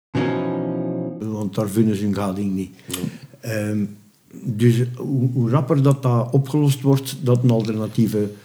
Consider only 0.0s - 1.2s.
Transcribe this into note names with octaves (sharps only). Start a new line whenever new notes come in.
B2 E3 F3 C#4 D#4